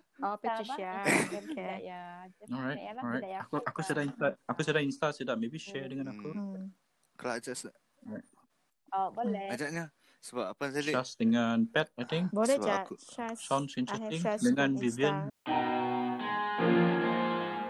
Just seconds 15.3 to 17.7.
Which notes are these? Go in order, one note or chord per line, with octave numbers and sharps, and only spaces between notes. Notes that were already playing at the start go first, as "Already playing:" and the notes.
B2 D#4 G5 A#5
G#3
D#3 F3 A#3 C#4 F4
G#3 C5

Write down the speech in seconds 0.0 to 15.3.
Oh, Patricia. Okay. Okay. Ya, Alright, ya alright. ya. Aku aku sudah insta, aku sudah insta sudah. Maybe share dengan aku. Hmm. Kalau ajak se- Oh, boleh. ajaknya sebab apa tadi? Shaz dengan Pat, I think. Boleh Sebab je. aku- Shaz. Sounds interesting. Dengan Vivian, Insta.